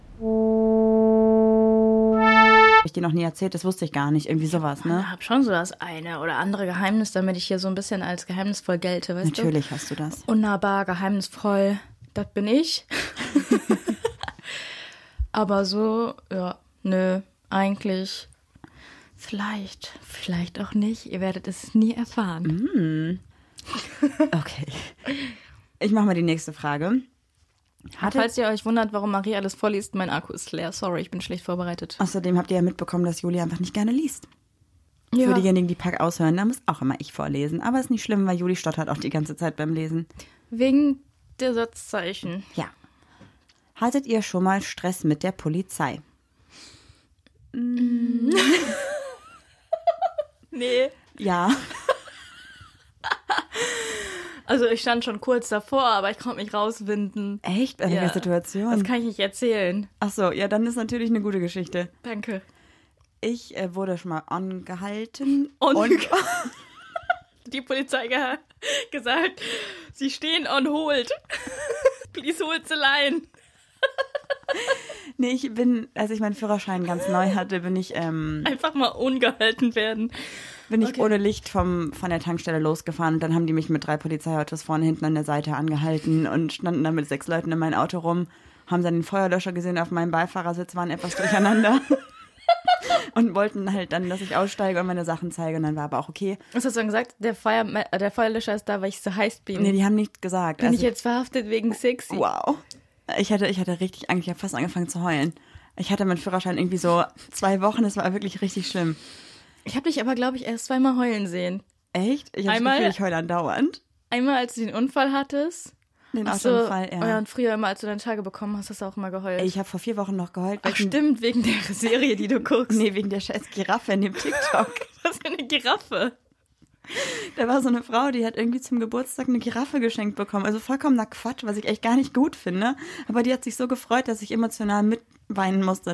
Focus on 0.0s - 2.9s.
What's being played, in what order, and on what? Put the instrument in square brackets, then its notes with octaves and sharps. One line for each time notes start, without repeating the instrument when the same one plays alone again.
[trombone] A3
[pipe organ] A4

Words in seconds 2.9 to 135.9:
ich dir noch nie erzählt, das wusste ich gar nicht. Irgendwie sowas, ne? Ich habe schon so das eine oder andere Geheimnis, damit ich hier so ein bisschen als geheimnisvoll gelte, weißt du? Natürlich hast du das. Unnahbar, geheimnisvoll, das bin ich. Aber so, ja, nö, eigentlich vielleicht, vielleicht auch nicht. Ihr werdet es nie erfahren. Okay. Ich mache mal die nächste Frage. Hatte, Falls ihr euch wundert, warum Marie alles vorliest, mein Akku ist leer. Sorry, ich bin schlecht vorbereitet. außerdem habt ihr ja mitbekommen, dass Juli einfach nicht gerne liest. Für Ja. diejenigen, die Pack aushören, da muss auch immer ich vorlesen. Aber ist nicht schlimm, weil Juli stottert auch die ganze Zeit beim Lesen. Wegen der Satzzeichen. Ja. Hattet ihr schon mal Stress mit der Polizei? Nee. Ja. Also ich stand schon kurz davor, aber ich konnte mich rauswinden. Echt? In welcher Situation? Das kann ich nicht erzählen. Ach so, ja, dann ist natürlich eine gute Geschichte. Danke. Ich äh, wurde schon mal angehalten. On- und Die Polizei ge gesagt, sie stehen on hold. Please hold the line. Nee, ich bin, als ich meinen Führerschein ganz neu hatte, bin ich, ähm, Einfach mal ungehalten werden. bin ich Okay. ohne Licht vom, von der Tankstelle losgefahren. Und dann haben die mich mit drei Polizeiautos vorne hinten an der Seite angehalten und standen dann mit sechs Leuten in mein Auto rum, haben dann den Feuerlöscher gesehen auf meinem Beifahrersitz, waren etwas durcheinander. und wollten halt dann, dass ich aussteige und meine Sachen zeige. Und dann war aber auch okay. Was hast du dann gesagt? Der, Feuer, äh, der Feuerlöscher ist da, weil ich so heiß bin. Nee, die haben nichts gesagt. bin Also- ich jetzt verhaftet wegen sexy? Wow. Ich hatte, ich hatte richtig Angst, ich habe fast angefangen zu heulen. Ich hatte meinen Führerschein irgendwie so zwei Wochen, es war wirklich richtig schlimm. Ich habe dich aber, glaube ich, erst zweimal heulen sehen. Echt? Ich habe das Einmal- Gefühl, ich heule andauernd. Einmal, als du den Unfall hattest. Den Ach so, Autounfall, ja. ja. Und früher immer, als du deine Tage bekommen hast, hast du auch immer geheult. Ich habe vor vier Wochen noch geheult. Ach stimmt, wegen der Serie, die du guckst. Nee, wegen der scheiß Giraffe in dem TikTok. Was für eine Giraffe. da war so eine Frau, die hat irgendwie zum Geburtstag eine Giraffe geschenkt bekommen. Also vollkommener Quatsch, was ich echt gar nicht gut finde. Aber die hat sich so gefreut, dass ich emotional mitweinen musste.